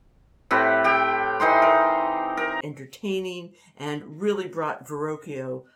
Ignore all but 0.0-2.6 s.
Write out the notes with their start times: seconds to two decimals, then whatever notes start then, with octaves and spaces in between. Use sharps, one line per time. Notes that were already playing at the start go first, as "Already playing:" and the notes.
0.51 A2 C4 G4 B4
0.84 G4 G5
1.40 E3 D#4 C5 C6
1.62 A#4
2.37 A#4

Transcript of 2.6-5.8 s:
entertaining and really brought Verrocchio